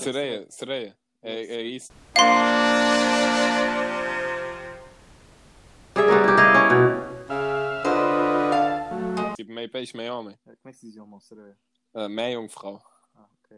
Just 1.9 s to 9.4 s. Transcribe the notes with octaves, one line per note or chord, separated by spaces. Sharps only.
C3 F3 A#3 D4 F5 C6
G3 G#4 E5
G3 B3 C#4 A#4
E4 G4
E4 D#5 F5
C#4
B2
C#3 E5 F5
D3 F4 B4 C5 D#5
F5 A5
F#3 A3
G#3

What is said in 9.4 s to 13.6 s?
tipo, meio peixe, meio homem. É, como é que se diz irmão? Sereia. Uh, meio Jungfrau. Ah, ok.